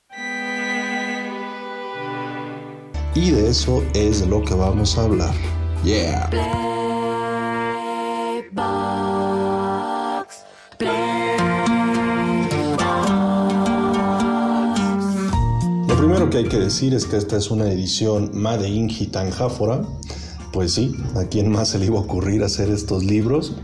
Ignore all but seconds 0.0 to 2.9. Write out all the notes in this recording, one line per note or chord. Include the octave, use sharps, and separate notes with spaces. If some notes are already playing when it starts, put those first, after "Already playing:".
G#3 B3 G5 B6
G4 B4
B2 D3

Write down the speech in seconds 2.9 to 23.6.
y de eso es de lo que vamos a hablar. Yeah. Lo primero que hay que decir es que esta es una edición Made in Gitanjáfora pues sí, ¿a quién más se le iba a ocurrir hacer estos libros?